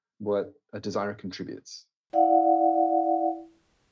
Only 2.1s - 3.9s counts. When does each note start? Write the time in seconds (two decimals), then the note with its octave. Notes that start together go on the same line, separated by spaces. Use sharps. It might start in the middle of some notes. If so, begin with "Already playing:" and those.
2.13 E4 D5 F5 F#5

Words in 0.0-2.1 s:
what a designer contributes.